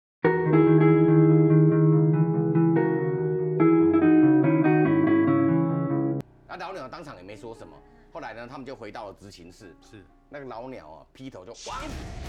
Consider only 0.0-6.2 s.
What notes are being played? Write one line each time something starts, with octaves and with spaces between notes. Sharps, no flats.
E2 F#4 A#4
D#3
E4 G#4
D#3
E4 G#4
E2
D#3
D#2
D#3
D#3
C#2
E3
C#2
E3
C#3 F#4 A#4
D#2
D#2
D#2
E3 E4 G#4
F#2
E4
E3 D#4 F#4
C#3
D#3 C#4 E4
D#3 D#4 F#4
G#2 C#4 E4
G#2 C#4 E4
C#3 C#4 E4
E3
C#2
C#2